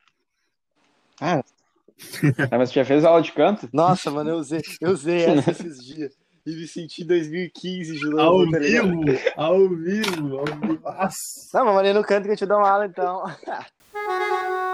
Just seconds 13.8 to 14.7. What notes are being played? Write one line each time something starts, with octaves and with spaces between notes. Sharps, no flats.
G#4
F#4
G#4
F#4
F#4